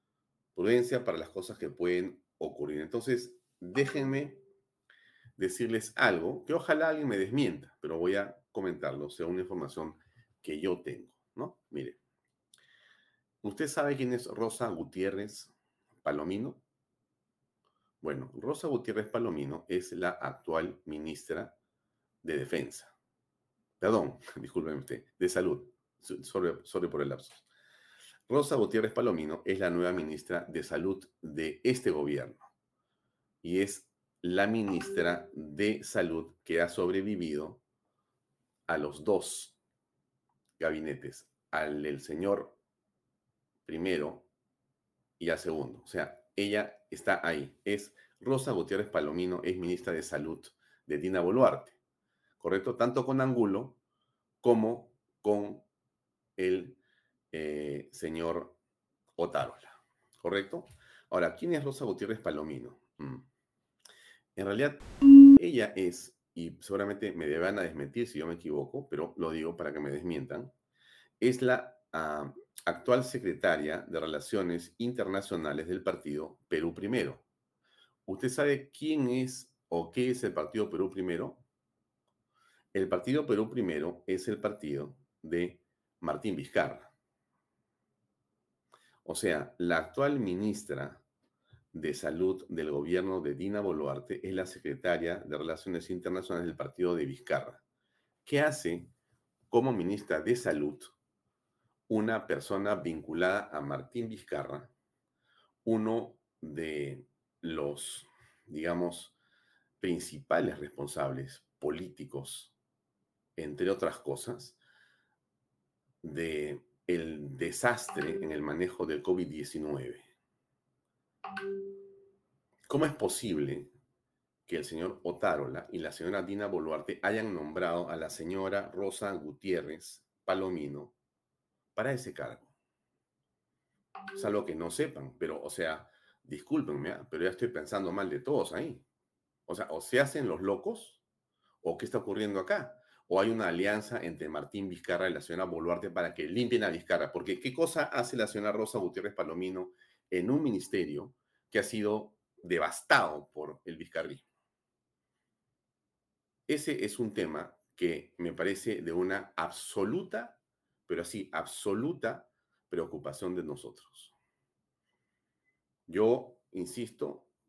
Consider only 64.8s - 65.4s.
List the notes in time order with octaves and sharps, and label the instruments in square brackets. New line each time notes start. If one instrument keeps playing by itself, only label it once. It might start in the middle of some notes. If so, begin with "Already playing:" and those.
[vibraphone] C#4